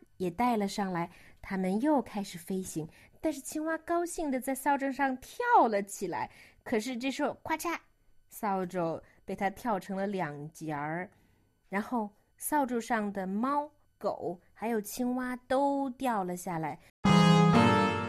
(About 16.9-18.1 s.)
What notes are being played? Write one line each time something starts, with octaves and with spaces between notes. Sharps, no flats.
G#2 E3 G3 G#4
G2 A#2 A#3 A4